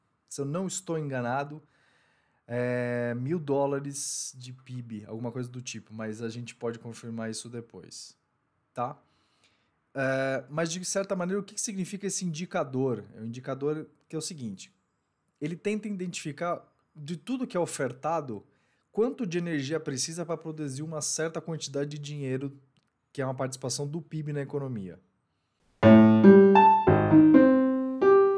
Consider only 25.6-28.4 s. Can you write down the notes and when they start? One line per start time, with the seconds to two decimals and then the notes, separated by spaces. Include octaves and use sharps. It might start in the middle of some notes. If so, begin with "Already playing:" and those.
25.83 A2
26.24 G3
26.55 A5
26.87 G#1
27.11 D#3
27.34 C4
28.02 G4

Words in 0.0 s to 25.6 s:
se eu não estou enganado, é, mil dólares de PIB, alguma coisa do tipo, mas a gente pode confirmar isso depois, tá? É, mas de certa maneira, o que significa esse indicador? É um indicador que é o seguinte: ele tenta identificar de tudo que é ofertado quanto de energia precisa para produzir uma certa quantidade de dinheiro, que é uma participação do PIB na economia.